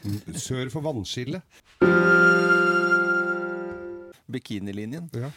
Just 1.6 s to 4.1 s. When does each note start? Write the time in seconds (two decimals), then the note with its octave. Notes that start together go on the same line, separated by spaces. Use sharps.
1.82 F3 G3 F6